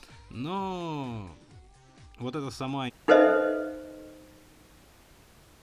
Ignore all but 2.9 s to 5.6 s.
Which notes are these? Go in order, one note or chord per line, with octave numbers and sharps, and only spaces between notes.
D#4 A4 B4 C5 D#5 E5